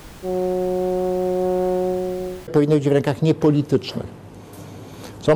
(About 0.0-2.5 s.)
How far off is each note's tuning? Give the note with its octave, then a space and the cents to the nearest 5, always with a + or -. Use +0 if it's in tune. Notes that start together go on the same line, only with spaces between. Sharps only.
F#3 -20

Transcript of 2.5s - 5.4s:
powinny być w rękach niepolitycznych. Co